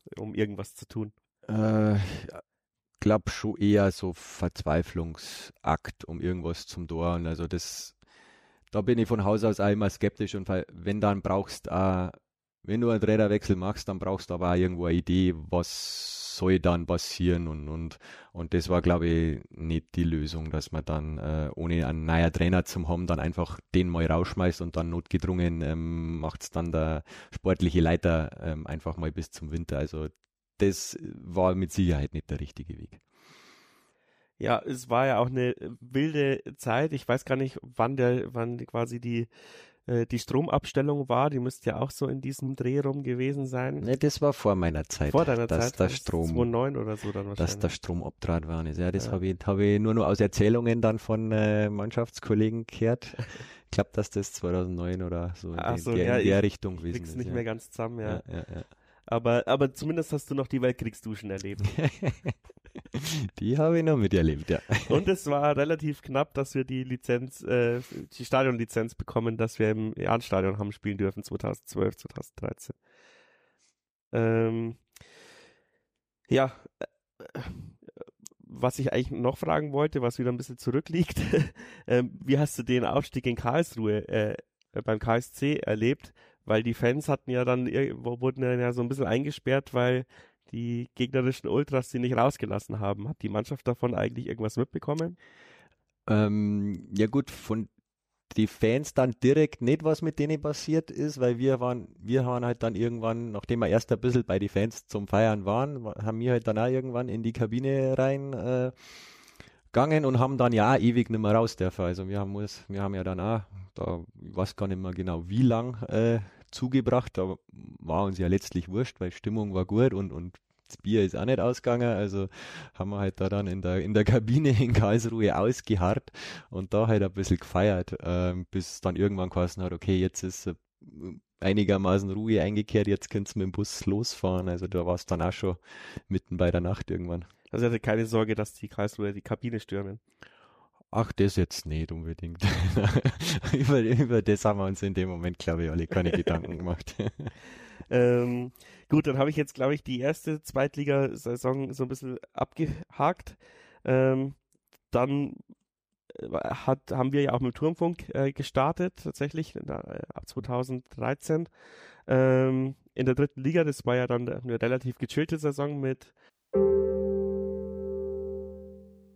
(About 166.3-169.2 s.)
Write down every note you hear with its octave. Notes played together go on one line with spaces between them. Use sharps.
D#2 G3 G4 A4 C5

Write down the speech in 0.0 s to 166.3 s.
um irgendwas zu tun? Äh, glaube schon eher so Verzweiflungsakt um irgendwas zum Tor. also das, da bin ich von Haus aus auch immer skeptisch und wenn dann brauchst, äh, wenn du einen Räderwechsel machst, dann brauchst du aber auch irgendwo eine Idee, was soll dann passieren und und und das war glaube ich nicht die Lösung, dass man dann äh, ohne einen neuen Trainer zum haben dann einfach den mal rausschmeißt und dann notgedrungen ähm, macht's dann der sportliche Leiter ähm, einfach mal bis zum Winter. Also das war mit Sicherheit nicht der richtige Weg. Ja, es war ja auch eine wilde Zeit. Ich weiß gar nicht, wann der, wann quasi die äh, die Stromabstellung war. Die müsste ja auch so in diesem Dreh rum gewesen sein. Ne, das war vor meiner Zeit. Vor deiner dass Zeit. Der Strom, 2009 oder so dann wahrscheinlich. Dass der Strom abtrat war. Ja, das ja. habe ich, hab ich nur noch aus Erzählungen dann von äh, Mannschaftskollegen gehört. ich glaube, dass das 2009 oder so in, Ach so, der, ja, in der ich Richtung gewesen ist. nicht ja. mehr ganz zusammen, ja. ja, ja, ja. Aber, aber zumindest hast du noch die Weltkriegsduschen erlebt. die habe ich noch miterlebt, ja. Und es war relativ knapp, dass wir die Lizenz, äh, die Stadionlizenz bekommen, dass wir im Jahnstadion haben spielen dürfen, 2012, 2013. Ähm, ja, äh, was ich eigentlich noch fragen wollte, was wieder ein bisschen zurückliegt, äh, wie hast du den Aufstieg in Karlsruhe äh, beim KSC erlebt? Weil die Fans hatten ja dann, wurden ja so ein bisschen eingesperrt, weil die gegnerischen Ultras sie nicht rausgelassen haben. Hat die Mannschaft davon eigentlich irgendwas mitbekommen? Ähm, ja gut, von die Fans dann direkt nicht, was mit denen passiert ist, weil wir waren, wir waren halt dann irgendwann, nachdem wir erst ein bisschen bei die Fans zum Feiern waren, haben wir halt dann auch irgendwann in die Kabine rein äh, gegangen und haben dann ja ewig nicht mehr raus dürfen. Also wir haben uns, wir haben ja dann auch, da ich weiß gar nicht mehr genau wie lang äh, zugebracht, aber war uns ja letztlich wurscht, weil Stimmung war gut und, und das Bier ist auch nicht ausgegangen, also haben wir halt da dann in der, in der Kabine in Karlsruhe ausgeharrt und da halt ein bisschen gefeiert, ähm, bis dann irgendwann geheißen hat, okay, jetzt ist äh, einigermaßen Ruhe eingekehrt, jetzt könnt's mit dem Bus losfahren, also da war es dann auch schon mitten bei der Nacht irgendwann. Also hatte keine Sorge, dass die Karlsruhe die Kabine stürmen. Ach, das jetzt nicht unbedingt. über, über das haben wir uns in dem Moment, glaube ich, alle keine Gedanken gemacht. ähm, gut, dann habe ich jetzt, glaube ich, die erste Zweitligasaison so ein bisschen abgehakt. Ähm, dann äh, hat, haben wir ja auch mit Turmfunk äh, gestartet, tatsächlich, da, äh, ab 2013. Ähm, in der dritten Liga, das war ja dann eine relativ gechillte Saison mit,